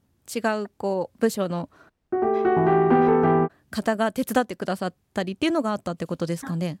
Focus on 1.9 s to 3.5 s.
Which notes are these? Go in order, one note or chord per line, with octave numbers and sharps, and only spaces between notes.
F#4
A3 G4
F#4
E3
G4
B3 G4
A4
E3 G4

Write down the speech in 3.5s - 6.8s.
方が手伝ってくださったりっていうのがあったってことですかね。